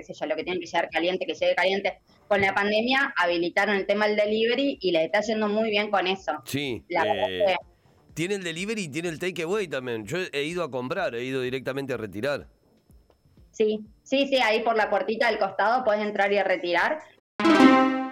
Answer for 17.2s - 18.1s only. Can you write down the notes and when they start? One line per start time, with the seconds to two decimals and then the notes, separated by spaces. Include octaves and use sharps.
17.40 G#3
17.45 E4
17.50 D#4
17.55 G4
17.60 C4